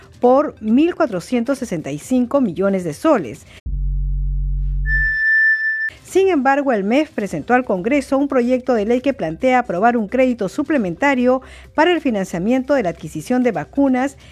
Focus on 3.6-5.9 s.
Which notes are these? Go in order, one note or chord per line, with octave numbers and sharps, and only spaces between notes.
F#1
A6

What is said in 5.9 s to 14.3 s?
Sin embargo, el MEF presentó al Congreso un proyecto de ley que plantea aprobar un crédito suplementario para el financiamiento de la adquisición de vacunas